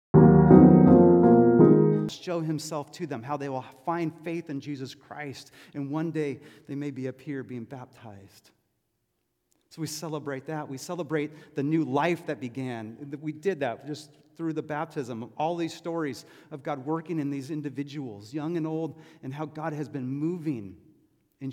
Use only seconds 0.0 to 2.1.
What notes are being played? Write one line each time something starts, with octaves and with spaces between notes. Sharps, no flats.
D#2 D#3 F#3 A#3
F2 D#3 F#3 B3 D#4
F2 F3 A#3 F4
B2 A#3 F4
D#3 G#3 D#4